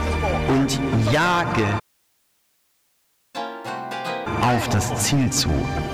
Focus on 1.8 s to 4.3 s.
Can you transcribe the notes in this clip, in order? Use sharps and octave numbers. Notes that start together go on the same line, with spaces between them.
A#3 C#4 E4 F4 G5 A5
C3 G3 A3 F#4 C5
G4 C5 D5 F5 F#5 G#5
A#3 C4 E4 B4 D#5 E5